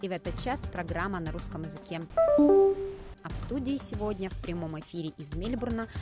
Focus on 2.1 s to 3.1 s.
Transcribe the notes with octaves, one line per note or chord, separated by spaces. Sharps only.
E5
D5
D4
G4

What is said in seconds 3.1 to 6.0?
А в студии сегодня в прямом эфире из Мельбурна